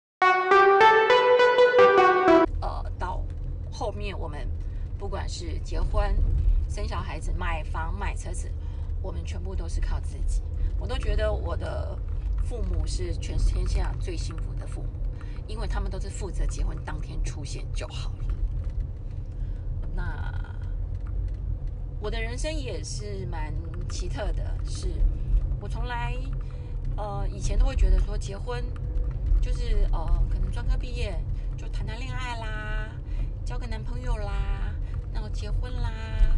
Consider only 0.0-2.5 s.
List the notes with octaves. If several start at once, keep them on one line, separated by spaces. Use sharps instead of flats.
F#4
G4
A4
B4
B4
B4
G4
F#4
E4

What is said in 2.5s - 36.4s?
呃到后面，我们不管是结婚、生小孩子、买房、买车子，我们全部都是靠自己。我都觉得我的父母是全天下最幸福的父母，因为他们都是负责结婚当天出现就好了。那我的人生也是蛮。奇特的是，我从来呃以前都会觉得说结婚就是呃可能专科毕业就谈谈恋爱啦，交个男朋友啦，然后结婚啦，